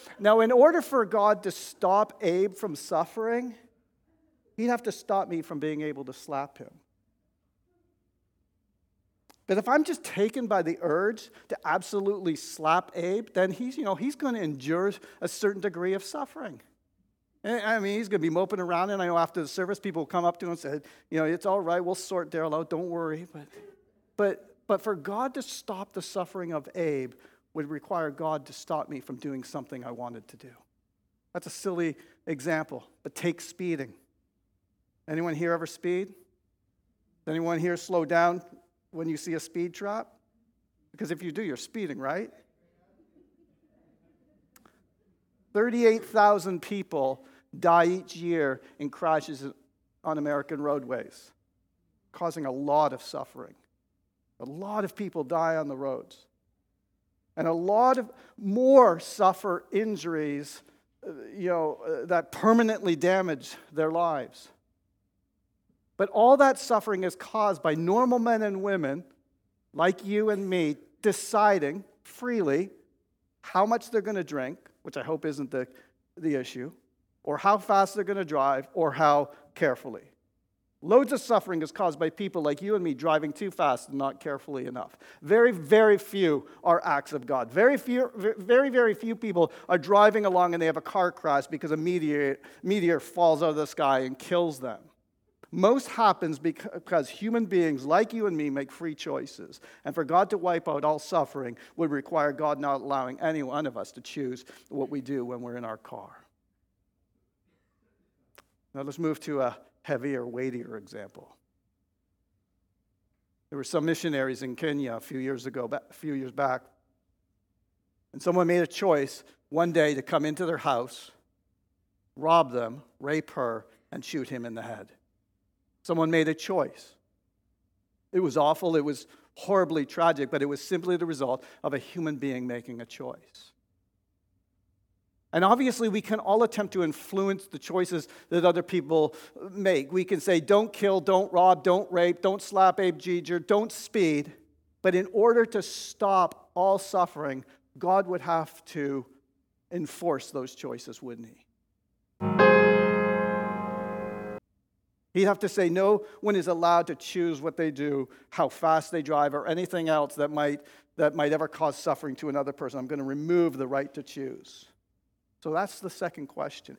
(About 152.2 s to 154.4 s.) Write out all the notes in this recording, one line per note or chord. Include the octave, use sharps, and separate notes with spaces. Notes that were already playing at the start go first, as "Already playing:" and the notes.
Already playing: G#2 D#3 F#3
G#4 C5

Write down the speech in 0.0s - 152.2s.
Now, in order for God to stop Abe from suffering, he'd have to stop me from being able to slap him. But if I'm just taken by the urge to absolutely slap Abe, then he's, you know, he's going to endure a certain degree of suffering. I mean, he's going to be moping around, and I know after the service, people will come up to him and say, you know, it's all right, we'll sort Daryl out, don't worry. But, but, but for God to stop the suffering of Abe would require God to stop me from doing something I wanted to do. That's a silly example, but take speeding. Anyone here ever speed? Anyone here slow down when you see a speed trap? Because if you do, you're speeding, right? 38,000 people die each year in crashes on American roadways, causing a lot of suffering. A lot of people die on the roads. And a lot of more suffer injuries uh, you know, uh, that permanently damage their lives. But all that suffering is caused by normal men and women like you and me deciding freely how much they're going to drink, which I hope isn't the, the issue, or how fast they're going to drive, or how carefully. Loads of suffering is caused by people like you and me driving too fast and not carefully enough. Very, very few are acts of God. Very, few, very, very few people are driving along and they have a car crash because a meteor, meteor falls out of the sky and kills them. Most happens because human beings like you and me make free choices. And for God to wipe out all suffering would require God not allowing any one of us to choose what we do when we're in our car. Now let's move to a heavier, weightier example. There were some missionaries in Kenya a few years ago, a few years back, and someone made a choice one day to come into their house, rob them, rape her, and shoot him in the head. Someone made a choice. It was awful, it was horribly tragic, but it was simply the result of a human being making a choice. And obviously, we can all attempt to influence the choices that other people make. We can say, don't kill, don't rob, don't rape, don't slap Abe Giger, don't speed. But in order to stop all suffering, God would have to enforce those choices, wouldn't He?